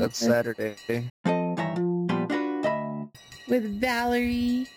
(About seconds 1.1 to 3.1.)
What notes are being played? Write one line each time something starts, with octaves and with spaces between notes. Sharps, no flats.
F3 C4 A4 D#5
G2 D#3 E3 C#5 E5 A#5
F3
A#2 F3 G3 B3 B4 C6
D4 F4 F#4 B4
D2 D#5 E5 B5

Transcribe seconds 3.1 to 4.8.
with Valerie.